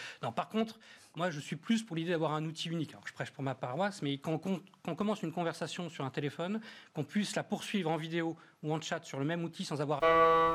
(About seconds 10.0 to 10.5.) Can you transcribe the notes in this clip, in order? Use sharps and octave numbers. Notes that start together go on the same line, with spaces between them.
E3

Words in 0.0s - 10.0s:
Non, par contre, moi je suis plus pour l'idée d'avoir un outil unique. Alors je prêche pour ma paroisse, mais quand on commence une conversation sur un téléphone, qu'on puisse la poursuivre en vidéo ou en chat sur le même outil sans avoir